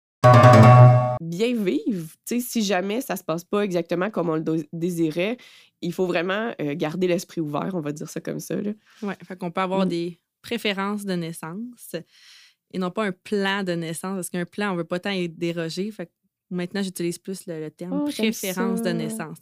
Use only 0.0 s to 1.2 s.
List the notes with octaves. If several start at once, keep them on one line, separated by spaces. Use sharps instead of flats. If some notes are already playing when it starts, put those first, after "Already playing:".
B2
A#2
B2
A2
B2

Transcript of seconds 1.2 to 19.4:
bien vivre. si jamais ça se passe pas exactement comme on le désirait, il faut vraiment euh, garder l'esprit ouvert, on va dire ça comme ça. Oui, fait qu'on peut avoir mm. des préférences de naissance et non pas un plan de naissance, parce qu'un plan, on veut pas tant être dérogé. Fait maintenant, j'utilise plus le, terme oh, préférence de naissance.